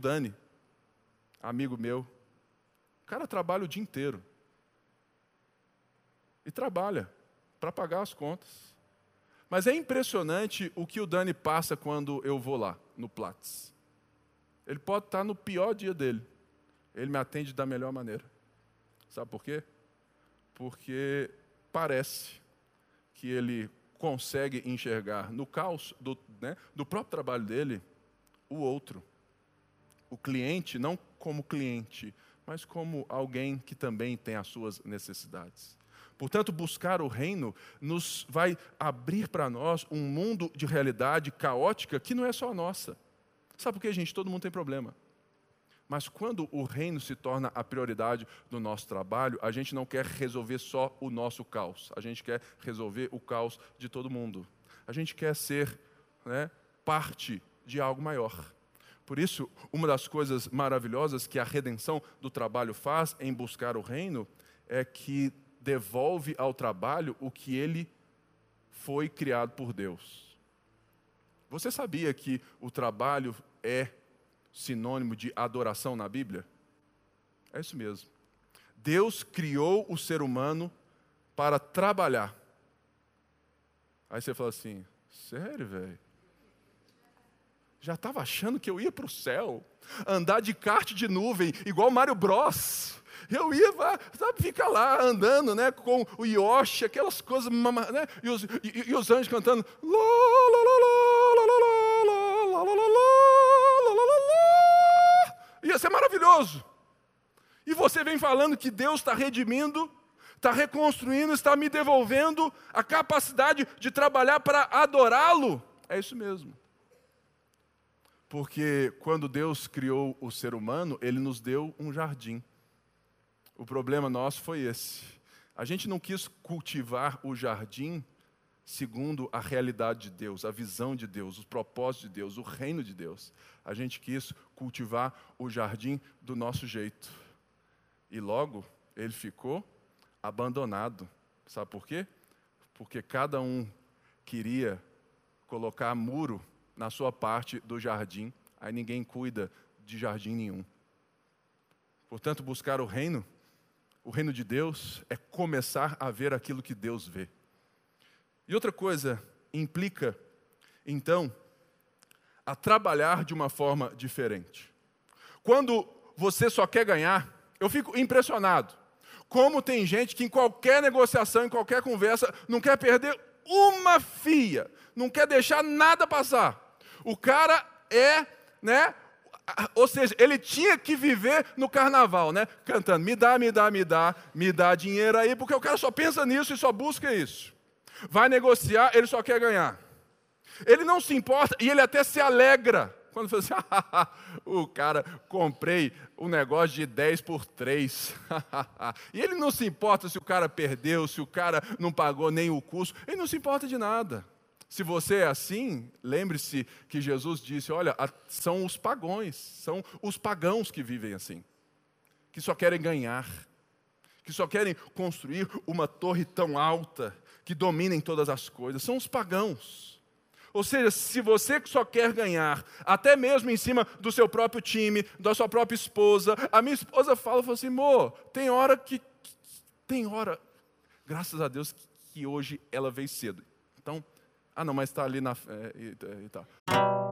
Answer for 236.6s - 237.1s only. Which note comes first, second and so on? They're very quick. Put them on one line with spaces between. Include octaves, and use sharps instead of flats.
F#3 B2 G3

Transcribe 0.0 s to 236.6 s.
Dani, amigo meu, o cara trabalha o dia inteiro. E trabalha para pagar as contas. Mas é impressionante o que o Dani passa quando eu vou lá, no Platts. Ele pode estar no pior dia dele. Ele me atende da melhor maneira. Sabe por quê? Porque parece que ele consegue enxergar no caos do, né, do próprio trabalho dele o outro. O cliente, não como cliente, mas como alguém que também tem as suas necessidades. Portanto, buscar o reino nos vai abrir para nós um mundo de realidade caótica que não é só nossa. Sabe por quê, gente? Todo mundo tem problema. Mas quando o reino se torna a prioridade do nosso trabalho, a gente não quer resolver só o nosso caos, a gente quer resolver o caos de todo mundo. A gente quer ser né, parte de algo maior. Por isso, uma das coisas maravilhosas que a redenção do trabalho faz em buscar o reino é que devolve ao trabalho o que ele foi criado por Deus. Você sabia que o trabalho é sinônimo de adoração na Bíblia? É isso mesmo. Deus criou o ser humano para trabalhar. Aí você fala assim: sério, velho? Já estava achando que eu ia para o céu, andar de kart de nuvem, igual Mário Bros. Eu ia, sabe, ficar lá andando, né, com o Yoshi, aquelas coisas, né, e os, e, e os anjos cantando. Ia ser maravilhoso. E você vem falando que Deus está redimindo, está reconstruindo, está me devolvendo a capacidade de trabalhar para adorá-lo. É isso mesmo. Porque quando Deus criou o ser humano, ele nos deu um jardim. O problema nosso foi esse. A gente não quis cultivar o jardim segundo a realidade de Deus, a visão de Deus, os propósitos de Deus, o reino de Deus. A gente quis cultivar o jardim do nosso jeito. E logo ele ficou abandonado. Sabe por quê? Porque cada um queria colocar muro na sua parte do jardim, aí ninguém cuida de jardim nenhum. Portanto, buscar o reino o reino de Deus é começar a ver aquilo que Deus vê. E outra coisa, implica, então, a trabalhar de uma forma diferente. Quando você só quer ganhar, eu fico impressionado. Como tem gente que em qualquer negociação, em qualquer conversa, não quer perder uma fia, não quer deixar nada passar. O cara é, né, ou seja, ele tinha que viver no carnaval, né? Cantando, me dá, me dá, me dá, me dá dinheiro aí, porque o cara só pensa nisso e só busca isso. Vai negociar, ele só quer ganhar. Ele não se importa e ele até se alegra. Quando fala assim, o cara, comprei um negócio de 10 por 3. e ele não se importa se o cara perdeu, se o cara não pagou nem o custo, ele não se importa de nada. Se você é assim, lembre-se que Jesus disse: olha, são os pagões, são os pagãos que vivem assim, que só querem ganhar, que só querem construir uma torre tão alta que dominem todas as coisas. São os pagãos. Ou seja, se você só quer ganhar, até mesmo em cima do seu próprio time, da sua própria esposa, a minha esposa fala, fala assim, amor, tem hora que, que, tem hora, graças a Deus que hoje ela veio cedo. Então, ah, não, mas está ali na. É, e, tá.